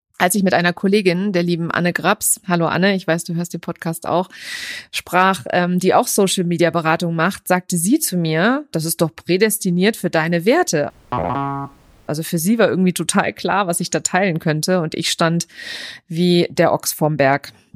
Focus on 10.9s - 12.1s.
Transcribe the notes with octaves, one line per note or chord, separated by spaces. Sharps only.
B2
E2
F2
B2
C#3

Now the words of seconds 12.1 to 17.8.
Also für sie war irgendwie total klar, was ich da teilen könnte und ich stand wie der Ochs vorm Berg.